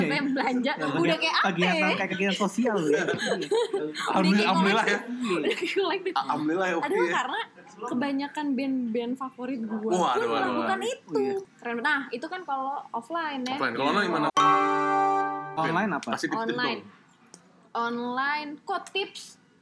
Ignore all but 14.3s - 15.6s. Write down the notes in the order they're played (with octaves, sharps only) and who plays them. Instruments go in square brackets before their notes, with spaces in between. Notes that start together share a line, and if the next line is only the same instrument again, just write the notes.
[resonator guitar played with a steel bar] D3 D4 [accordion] G4 G5 [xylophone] C#6 E6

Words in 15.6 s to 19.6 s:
online apa? Online. dong. Online, kok tips?